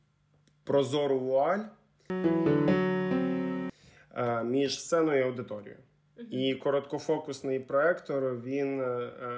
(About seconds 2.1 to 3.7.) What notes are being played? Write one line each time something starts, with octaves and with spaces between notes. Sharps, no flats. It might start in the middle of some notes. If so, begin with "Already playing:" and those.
Already playing: F#3
E3
D3
F#3
C4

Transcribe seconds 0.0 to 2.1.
прозору вуаль